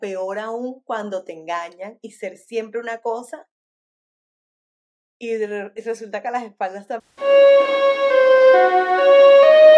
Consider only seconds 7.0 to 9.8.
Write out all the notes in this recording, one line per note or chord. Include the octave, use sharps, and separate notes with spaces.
C#5
C#5
C5
F#4
C#5
D#5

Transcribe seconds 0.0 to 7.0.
peor aún cuando te engañan y ser siempre una cosa y resulta que las espaldas